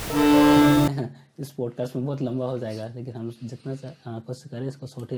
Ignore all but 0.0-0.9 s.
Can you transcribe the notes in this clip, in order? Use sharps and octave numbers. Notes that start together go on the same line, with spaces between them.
D3 A#4 E5
C5 D5 C6
C#3 D4 E4